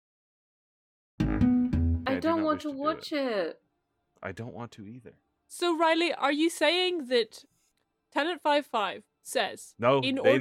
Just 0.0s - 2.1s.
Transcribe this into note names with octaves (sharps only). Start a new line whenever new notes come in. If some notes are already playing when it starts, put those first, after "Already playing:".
G#1
B3
E2